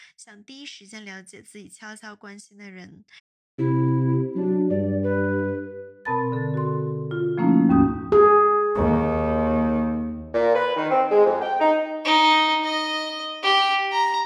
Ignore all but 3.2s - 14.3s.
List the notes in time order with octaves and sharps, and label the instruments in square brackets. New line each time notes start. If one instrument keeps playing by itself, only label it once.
[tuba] C3 [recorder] E4
[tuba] F#3 [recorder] D4
[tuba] G2 [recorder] D5
[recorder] B4
[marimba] B2 C4 A#4 A5 B5 A6
D3 A4
F#4 C6
F4
F3 A3 A#3 C#4 D#4 E4
D#2 G#2 C#4 F#4 D#6 G6
[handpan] G#4
[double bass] D#2
[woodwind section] A#2
B4
D#3
C4
G#3
F2
G5
D#4
[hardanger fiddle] D#4
D#5
G4
A#5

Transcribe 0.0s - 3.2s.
想第一时间了解自己悄悄关心的人